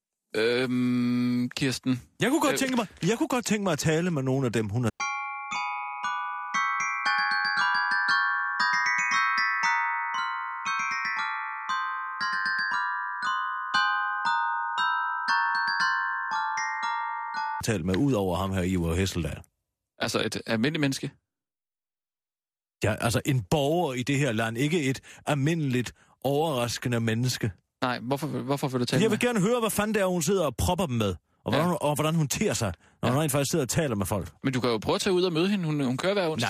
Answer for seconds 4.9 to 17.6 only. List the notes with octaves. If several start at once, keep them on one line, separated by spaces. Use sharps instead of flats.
G#5 C#6 F6 C7 D7
G#5 B5 D#6 C#7 D#7
B5 D6 F#6
C#6 E6 G6 B6 C#7
C7 D7
G#5 C#6 F#6 G6 A6
G#6
G6
G#6
B5 D6 F6 G6
G#6
G6 A6
C#6 F6 G6 A6
B5 D#6 G6 G#6 A#6
A#6 C7
B6 C#7
C#7 D#7
C#6 E6 G6 A#6 C7
A6 B6
A#5 D#6 F#6 B6 C#7
C6 F6
C#6 E6 G6 C#7 D#7
C7 D7
A#6 C7
A6 B6
A5 D6 F6
C6 D#6 G6
C6 F6 G#6 A#6
G6 A6
G6 A6
G#6
B5 D6 F6
C6 D#6 F#6
G#5 C6 D#6 F#6 G6
A#5 D#6 F#6
B5 E6 G6
A#5 C#6 F#6 G6 A6
G6
G#6
C6 F6 G6 A6
A5 D6 F6
A#6 C7
A#5 D6 F6
A5 D6 F#6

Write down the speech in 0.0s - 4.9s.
øhm, Kirsten... Jeg kunne godt Øh. tænke mig, jeg kunne godt tænke mig at tale med nogle af dem, hun har